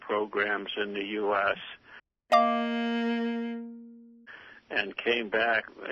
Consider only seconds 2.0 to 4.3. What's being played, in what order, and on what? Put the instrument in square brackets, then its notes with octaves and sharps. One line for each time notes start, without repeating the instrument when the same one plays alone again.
[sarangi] A#3 [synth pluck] D#5 F5 D6